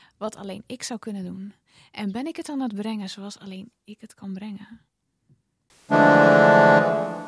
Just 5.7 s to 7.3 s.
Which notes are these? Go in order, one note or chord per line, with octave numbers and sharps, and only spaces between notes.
D3 E3 F3 G#3 A3 D4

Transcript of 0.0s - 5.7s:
wat alleen ik zou kunnen doen? En ben ik het aan het brengen zoals alleen ik het kan brengen?